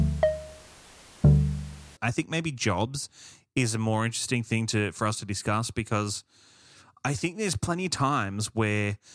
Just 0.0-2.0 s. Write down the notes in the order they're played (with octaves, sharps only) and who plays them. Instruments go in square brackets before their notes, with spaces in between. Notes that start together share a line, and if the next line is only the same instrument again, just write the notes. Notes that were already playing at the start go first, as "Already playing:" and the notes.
Already playing: [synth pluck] D2 D3 F3 A3
D#5
D2 D3 G3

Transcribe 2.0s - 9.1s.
I think maybe jobs is a more interesting thing to for us to discuss because I think there's plenty of times where